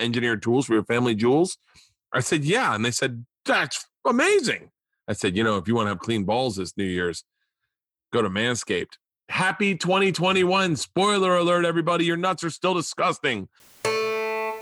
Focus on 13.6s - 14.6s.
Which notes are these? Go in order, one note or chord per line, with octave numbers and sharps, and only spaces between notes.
A3